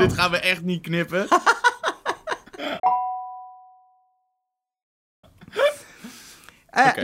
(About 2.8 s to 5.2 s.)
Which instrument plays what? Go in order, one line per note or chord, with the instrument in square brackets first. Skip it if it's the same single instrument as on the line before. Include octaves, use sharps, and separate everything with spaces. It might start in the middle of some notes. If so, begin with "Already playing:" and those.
[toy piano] F#5 B5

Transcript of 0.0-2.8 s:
Dit gaan we echt niet knippen.